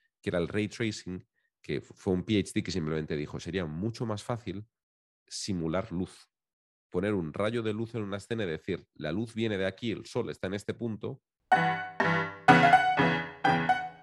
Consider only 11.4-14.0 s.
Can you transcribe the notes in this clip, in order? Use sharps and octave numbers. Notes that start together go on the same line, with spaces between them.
G2 E3 F#5
G2 E3
E2 C#3 E3 F#5
F5
F#5
E2 C#3 E3
E2 C#3 E3 G5
F#5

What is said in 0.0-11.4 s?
que era el ray tracing, que fue un PhD que simplemente dijo, sería mucho más fácil simular luz. Poner un rayo de luz en una escena y decir, la luz viene de aquí, el sol está en este punto,